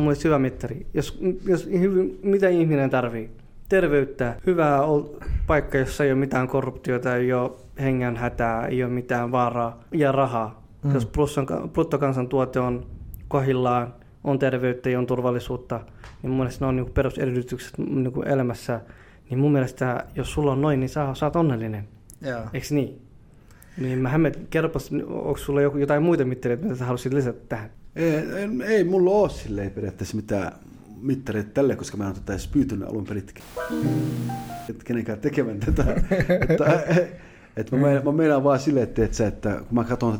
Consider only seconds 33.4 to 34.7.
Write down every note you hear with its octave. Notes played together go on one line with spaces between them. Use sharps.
B4 D#5 E5 D6 F#6 G6
A#3 D#4 A#4
B2 D3 D#3 C#4 D#4 G4
B2 F3 A#3
G5
F5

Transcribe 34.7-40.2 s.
kenenkään tekemään tätä. että, että mä, meinaan, mä meinaan vaan silleen, että, että, että kun mä katson